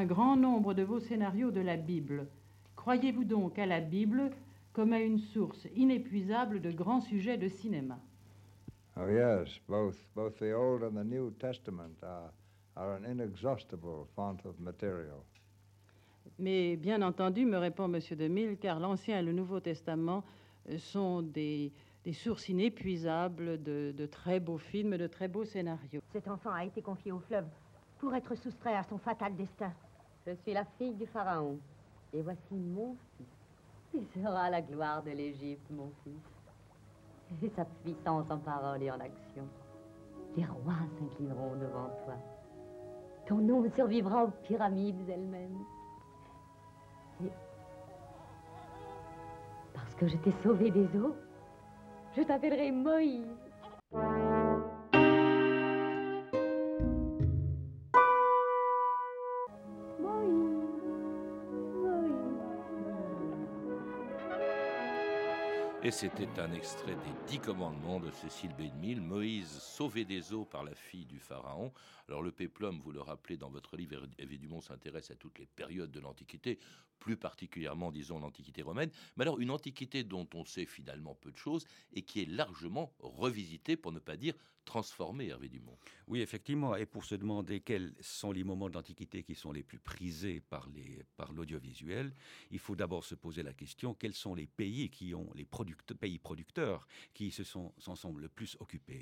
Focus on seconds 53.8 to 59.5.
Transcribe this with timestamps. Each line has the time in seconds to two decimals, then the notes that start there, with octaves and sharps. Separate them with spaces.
53.93 D#2 A3
54.94 C3 D#4 G4
56.33 D#4 C5
56.80 A1 D2 B3
57.20 F2 A2 C#3
57.94 B4 D6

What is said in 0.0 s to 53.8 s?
grand nombre de vos scénarios de la Bible. Croyez-vous donc à la Bible comme à une source inépuisable de grands sujets de cinéma? Oh yes, both, both the Old and the New Testament are, are an inexhaustible font of material. Mais bien entendu, me répond M. Demille, car l'Ancien et le Nouveau Testament euh, sont des, sources inépuisables de, de, très beaux films, de très beaux scénarios. Cet enfant a été confié au fleuve pour être soustrait à son fatal destin. Je suis la fille du Pharaon, et voici mon fils. Il sera la gloire de l'Égypte, mon fils. Et sa puissance en parole et en action. Les rois s'inclineront devant toi. Ton nom survivra aux pyramides elles-mêmes. Parce que je t'ai sauvé des eaux, je t'appellerai Moïse.